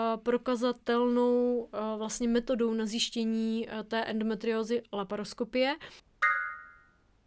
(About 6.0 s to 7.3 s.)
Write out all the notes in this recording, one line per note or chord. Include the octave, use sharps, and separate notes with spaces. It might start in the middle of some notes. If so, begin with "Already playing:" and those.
D#6 F6 F#6 G#6 A#6 C7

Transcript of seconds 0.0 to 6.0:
prokazatelnou uh, vlastně metodou na zjištění té endometriózy laparoskopie.